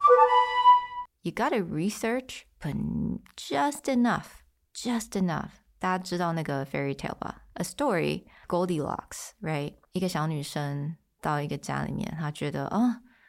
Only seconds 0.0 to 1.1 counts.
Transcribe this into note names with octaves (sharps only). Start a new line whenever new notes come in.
D6
B4
A5
B5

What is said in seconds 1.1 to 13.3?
You got to research, but just enough, just enough. 大家知道那个 fairy tale 吧？A story Goldilocks，right？一个小女生到一个家里面，她觉得哦，